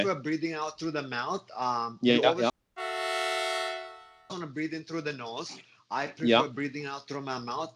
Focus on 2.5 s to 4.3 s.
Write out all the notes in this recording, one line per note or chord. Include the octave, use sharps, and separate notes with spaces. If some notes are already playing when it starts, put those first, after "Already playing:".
F#4 A4 E5 F5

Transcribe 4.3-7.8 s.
want to breathe in through the nose. I prefer Yeah. breathing out through my mouth.